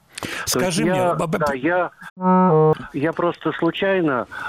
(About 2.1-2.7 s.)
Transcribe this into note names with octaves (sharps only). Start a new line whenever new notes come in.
F#3
D#3